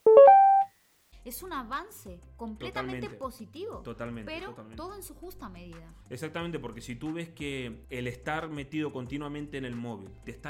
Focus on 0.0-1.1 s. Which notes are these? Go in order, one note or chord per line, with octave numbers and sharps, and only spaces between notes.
A4
C#5
G5